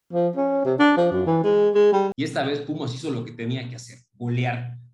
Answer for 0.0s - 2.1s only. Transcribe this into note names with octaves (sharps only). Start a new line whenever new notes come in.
F3
C#4
C3
D4
F3
F#2
E3
G#3
G#3
G3